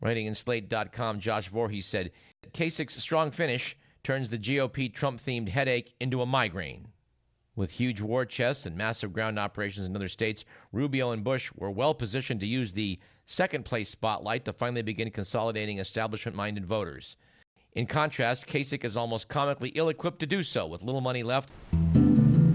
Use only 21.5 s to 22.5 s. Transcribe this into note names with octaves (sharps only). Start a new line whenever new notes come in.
E2
C3 A3 B3 D4
B2 D3 A3
C#3 E3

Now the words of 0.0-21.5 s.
Writing in Slate.com, Josh Voorhees said Kasich's strong finish turns the GOP Trump themed headache into a migraine. With huge war chests and massive ground operations in other states, Rubio and Bush were well positioned to use the second place spotlight to finally begin consolidating establishment minded voters. In contrast, Kasich is almost comically ill equipped to do so, with little money left